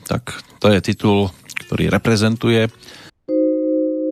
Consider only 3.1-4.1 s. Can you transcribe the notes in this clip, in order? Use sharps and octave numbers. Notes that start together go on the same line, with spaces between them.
D#4 F#4 C5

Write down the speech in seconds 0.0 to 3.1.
Tak to je titul, ktorý reprezentuje